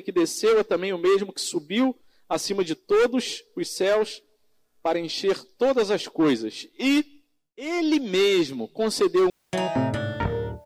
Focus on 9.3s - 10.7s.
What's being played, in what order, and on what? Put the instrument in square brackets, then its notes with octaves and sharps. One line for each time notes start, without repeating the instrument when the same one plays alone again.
[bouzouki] E3 D#4 [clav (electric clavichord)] F#3
[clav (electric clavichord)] A2 [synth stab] C3
[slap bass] G#2 [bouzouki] D4
[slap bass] D1 G#1 F#2 [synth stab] A#4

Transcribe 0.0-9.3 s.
que desceu é também o mesmo que subiu acima de todos os céus para encher todas as coisas. E ele mesmo concedeu